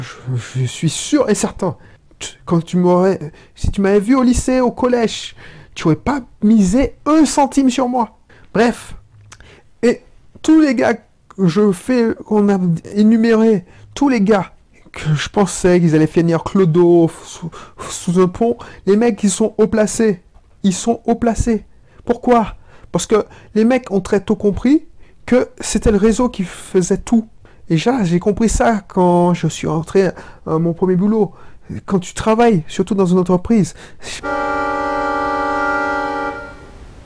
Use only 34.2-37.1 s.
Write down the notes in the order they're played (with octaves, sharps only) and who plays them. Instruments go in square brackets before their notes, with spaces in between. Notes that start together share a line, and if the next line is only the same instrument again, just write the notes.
[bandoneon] C#4 D4 G4 A#4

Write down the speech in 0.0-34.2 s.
Je, suis sûr et certain. quand tu m'aurais, si tu m'avais vu au lycée, au collège, tu aurais pas misé un centime sur moi. Bref. Et tous les gars que je fais, qu'on a énuméré, tous les gars que je pensais qu'ils allaient finir clodo sous, sous, un pont, les mecs ils sont haut placés. Ils sont haut placés. Pourquoi? Parce que les mecs ont très tôt compris que c'était le réseau qui faisait tout. Et déjà, j'ai compris ça quand je suis entré à mon premier boulot. Quand tu travailles, surtout dans une entreprise,